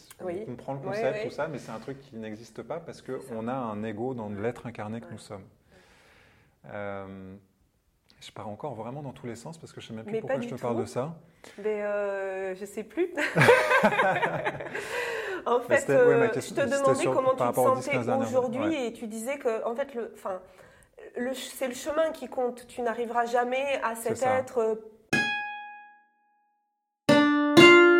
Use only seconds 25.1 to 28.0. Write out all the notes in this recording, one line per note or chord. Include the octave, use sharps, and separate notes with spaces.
G#5
D4
F4 F5